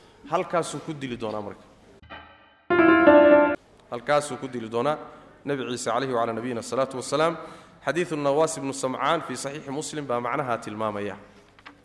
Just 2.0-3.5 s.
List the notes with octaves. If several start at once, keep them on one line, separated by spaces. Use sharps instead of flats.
F4
E4
F4
D4
D4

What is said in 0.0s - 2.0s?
halkaasuu ku dili doonaa marka.